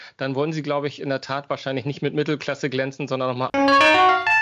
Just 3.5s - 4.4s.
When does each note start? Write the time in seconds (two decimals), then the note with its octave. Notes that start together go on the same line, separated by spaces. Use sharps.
3.54 C#4
3.68 C#5
3.81 D#4
3.94 F#4
4.09 F5
4.27 A5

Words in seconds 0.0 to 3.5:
dann wollen sie, glaube ich, in der Tat wahrscheinlich nicht mit Mittelklasse glänzen, sondern nochmal